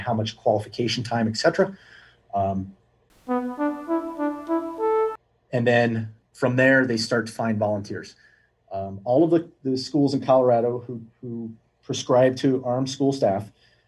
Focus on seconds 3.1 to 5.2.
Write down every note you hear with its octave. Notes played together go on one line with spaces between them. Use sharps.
B3
D4
E4
D4
E4
A4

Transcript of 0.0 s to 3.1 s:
how much qualification time, etc. Um,